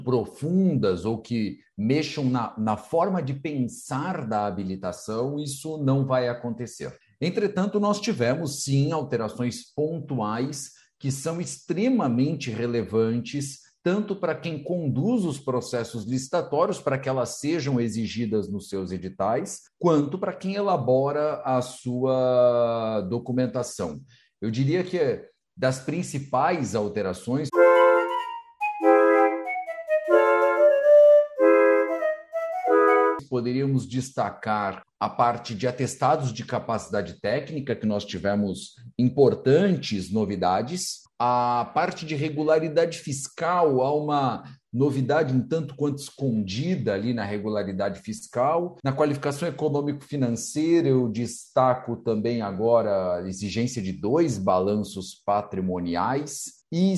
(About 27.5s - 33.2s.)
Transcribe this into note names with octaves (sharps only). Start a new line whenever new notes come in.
F4 A4 C5 C6
B5
A#5
B5
A#5
G#5
E4 G#4 C5 G5
G5
F#5
E5
D#5
D#5
F4 A4 C#5 D5
C#5
C#5
D5
C#5
D5
E4 G#4 C5
E5
D#5
E5
F#5
E4 G#4 B4 F5
F#5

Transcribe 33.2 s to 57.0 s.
poderíamos destacar a parte de atestados de capacidade técnica, que nós tivemos importantes novidades, a parte de regularidade fiscal, há uma novidade um tanto quanto escondida ali na regularidade fiscal. Na qualificação econômico-financeira, eu destaco também agora a exigência de dois balanços patrimoniais. E,